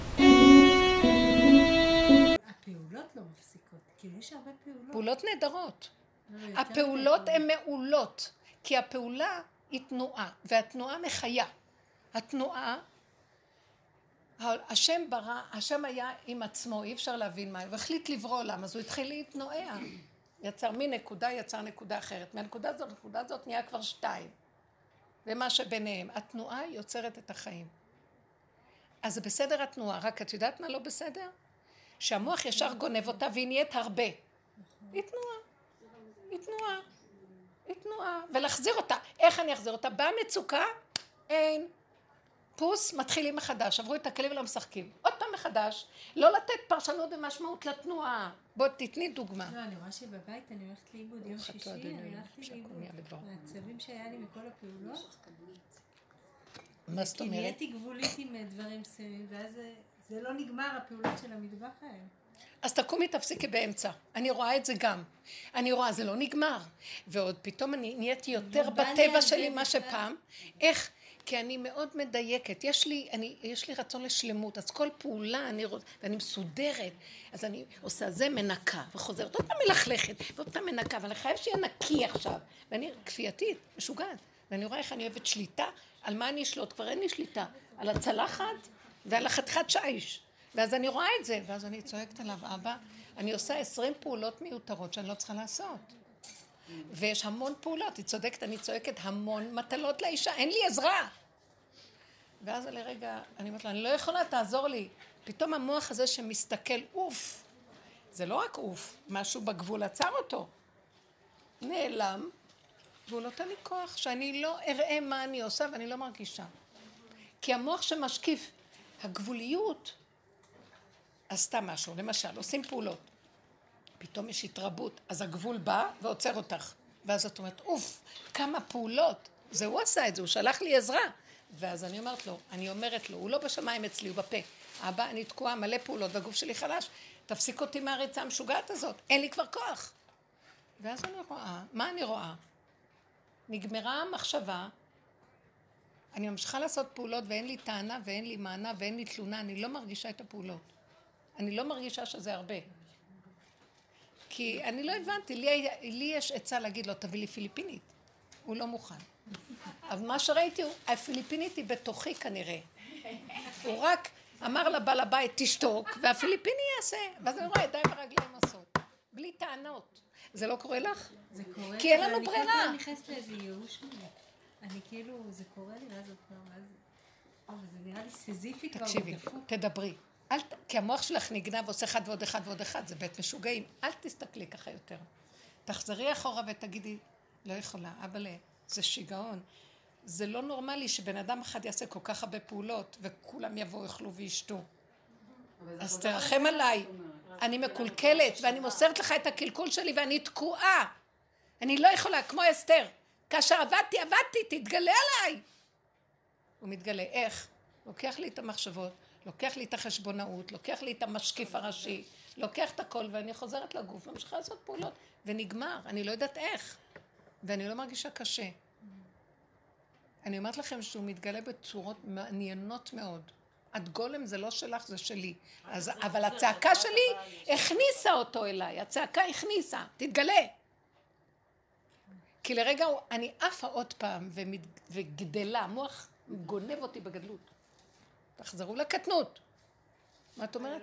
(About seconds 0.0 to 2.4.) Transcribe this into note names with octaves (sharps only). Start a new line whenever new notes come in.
C#4 F#4
B3
C#4
B3 E4
B3
B3
C#4
C#4